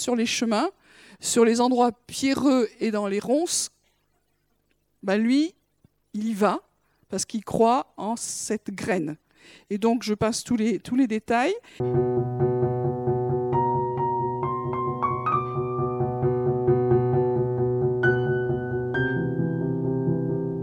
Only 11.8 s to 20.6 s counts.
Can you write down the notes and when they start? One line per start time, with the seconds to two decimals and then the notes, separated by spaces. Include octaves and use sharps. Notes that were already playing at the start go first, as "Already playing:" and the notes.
Already playing: B2
11.94 B2
12.17 B2
12.40 B2
12.62 B2
12.84 B2
13.07 B2
13.29 B2
13.52 B2 A#5
13.75 B2
13.97 B2 A#5
14.19 B2
14.42 B2 C6
14.65 B2
14.73 C6
14.87 B2
15.03 C#6
15.10 B2
15.26 D#6
15.32 B2 D6
15.55 B2
15.78 B2
16.00 B2
16.22 B2
16.46 B2
16.67 B2
16.91 B2
17.13 B2
17.36 B2
17.58 B2
17.81 B2
18.03 B2 F#6
18.26 B2
18.49 B2
18.71 B2
18.94 C3 G6
19.16 E3
19.39 E3
19.61 C3
19.84 C3
20.07 E3
20.29 C3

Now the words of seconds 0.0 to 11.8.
sur les chemins, sur les endroits pierreux et dans les ronces. Ben lui, il y va parce qu'il croit en cette graine. Et donc je passe tous les, détails.